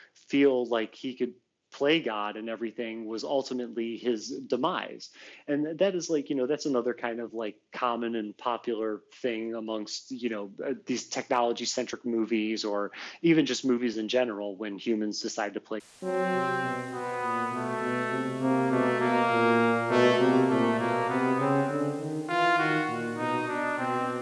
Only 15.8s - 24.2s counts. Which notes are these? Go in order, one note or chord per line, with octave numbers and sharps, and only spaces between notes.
F#3 C4
C3
B2
B2 B3
A#2
B2 A3
B2
C3
C3 A#3
B2 A3
B2 A#3
A#2
B2 A3
C3 A#3
A#2 A3
B2 A#3
C3 B3
C#3 C4
D3
D#3
E3 F4
D#3 F#4
A#2
B2 D#4
D4
B2 C4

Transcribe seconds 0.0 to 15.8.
feel like he could play God and everything was ultimately his demise. And that is like, you know, that's another kind of like common and popular thing amongst, you know, uh, these technology centric movies or even just movies in general when humans decide to play